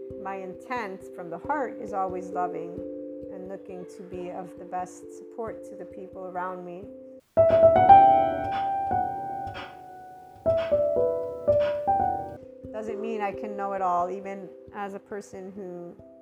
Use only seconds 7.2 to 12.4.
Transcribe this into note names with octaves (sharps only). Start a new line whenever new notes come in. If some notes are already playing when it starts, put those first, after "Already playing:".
E5
E5
E5
F#5
G5
F#5
E5
D5
B4
D5
G5
F#5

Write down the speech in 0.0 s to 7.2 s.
my intent from the heart is always loving and looking to be of the best support to the people around me.